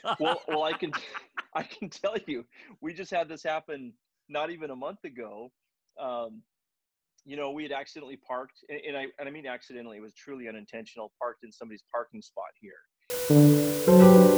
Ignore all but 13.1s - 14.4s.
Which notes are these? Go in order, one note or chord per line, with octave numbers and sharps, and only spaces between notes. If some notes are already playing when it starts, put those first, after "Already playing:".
Already playing: B4
D3
F#3 A4 C5
G4 B4
D4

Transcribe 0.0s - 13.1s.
well well i can i can tell you we just had this happen not even a month ago um, you know we had accidentally parked and i and i mean accidentally it was truly unintentional parked in somebody's parking spot here